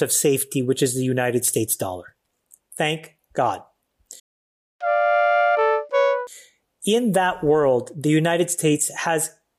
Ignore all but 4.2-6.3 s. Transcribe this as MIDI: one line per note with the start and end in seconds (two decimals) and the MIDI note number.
4.83 5.81 74
4.83 5.54 77
5.57 5.79 69
5.92 6.24 71
5.92 6.14 73